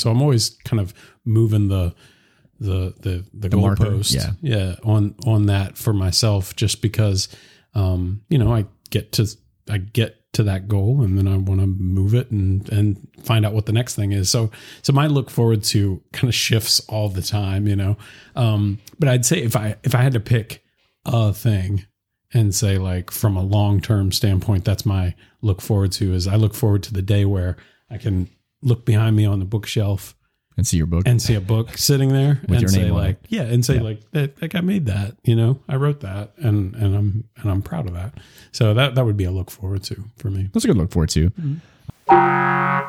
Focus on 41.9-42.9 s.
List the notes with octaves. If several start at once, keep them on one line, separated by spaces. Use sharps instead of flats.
C#3 F#3 F4 G5 A#5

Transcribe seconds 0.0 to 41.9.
So I'm always kind of moving the the the the, The goalpost, yeah. yeah, on on that for myself, just because um, you know I get to I get to that goal and then I want to move it and and find out what the next thing is. So so my look forward to kind of shifts all the time, you know. Um, but I'd say if I if I had to pick a thing and say like from a long term standpoint, that's my look forward to is I look forward to the day where I can look behind me on the bookshelf and see your book. and see a book sitting there With and your say like it. yeah and say Yeah. like that like I made that you know I wrote that and and I'm and I'm proud of that so that that would be a look forward to for me That's a good look forward to. Mm-hmm.